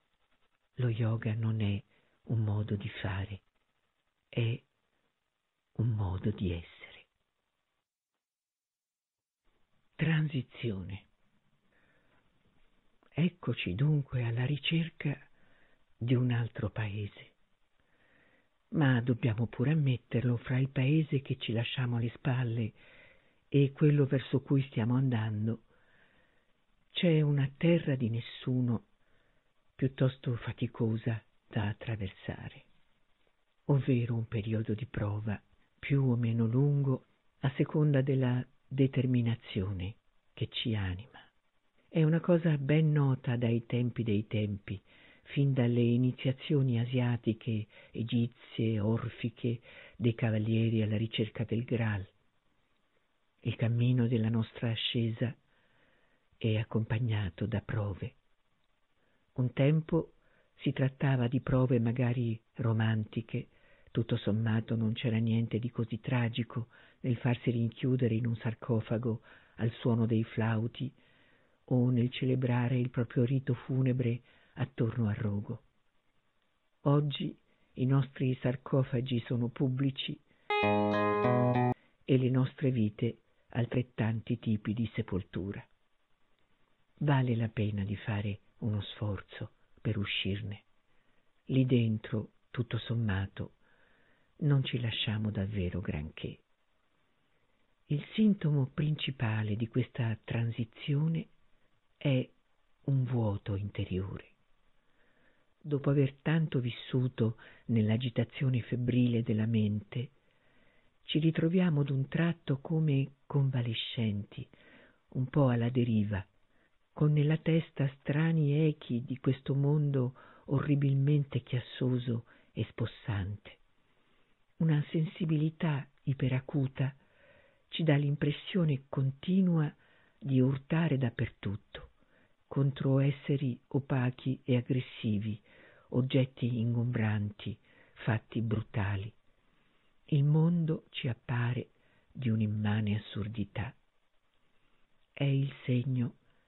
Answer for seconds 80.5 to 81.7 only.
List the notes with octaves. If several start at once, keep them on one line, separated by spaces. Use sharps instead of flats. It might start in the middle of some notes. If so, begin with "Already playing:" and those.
Already playing: G#4
G#2
G#3
B2
B2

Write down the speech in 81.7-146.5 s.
e le nostre vite altrettanti tipi di sepoltura. Vale la pena di fare uno sforzo per uscirne. Lì dentro, tutto sommato, non ci lasciamo davvero granché. Il sintomo principale di questa transizione è un vuoto interiore dopo aver tanto vissuto nell'agitazione febbrile della mente, ci ritroviamo d'un tratto come convalescenti, un po' alla deriva, con nella testa strani echi di questo mondo orribilmente chiassoso e spossante. Una sensibilità iperacuta ci dà l'impressione continua di urtare dappertutto contro esseri opachi e aggressivi, oggetti ingombranti, fatti brutali. Il mondo ci appare di un'immane assurdità. È il segno